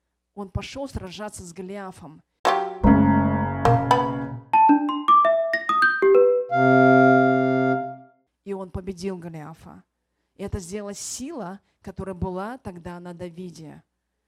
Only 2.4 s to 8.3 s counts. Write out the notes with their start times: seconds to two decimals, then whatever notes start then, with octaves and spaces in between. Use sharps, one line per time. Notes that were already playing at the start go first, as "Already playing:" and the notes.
2.45 F#3 F4 G4
2.83 F#1 C#3 G#3 A3
3.65 B2 A#3
3.91 B3 B5
4.53 A5
4.69 D4
4.89 C6
5.08 D6
5.25 E5
5.53 A#6
5.69 D#6
5.82 G6
6.02 G4
6.15 B4
6.51 C3 F5